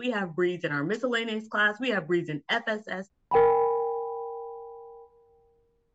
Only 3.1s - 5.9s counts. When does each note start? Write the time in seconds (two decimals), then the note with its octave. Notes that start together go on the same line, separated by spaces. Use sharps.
3.31 A#4 G5 G#5 B5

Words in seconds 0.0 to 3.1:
We have breeds in our miscellaneous class. We have breeds in FSS.